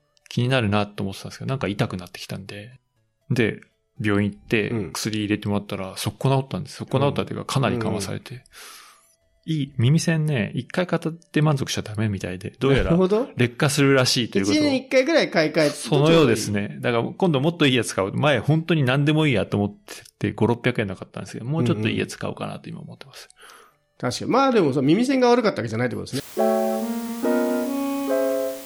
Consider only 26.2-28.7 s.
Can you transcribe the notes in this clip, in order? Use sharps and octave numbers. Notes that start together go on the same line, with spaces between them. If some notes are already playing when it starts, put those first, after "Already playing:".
A3 F#4 A4 C#5 E5 G5
A#3
B3 C#4 F4 A#4 D#5
C#4
G#4 C5 E5